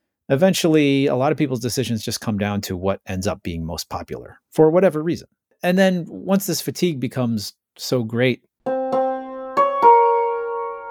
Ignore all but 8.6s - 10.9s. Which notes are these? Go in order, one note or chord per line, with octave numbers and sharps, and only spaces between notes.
C4
C4
C#5
A#4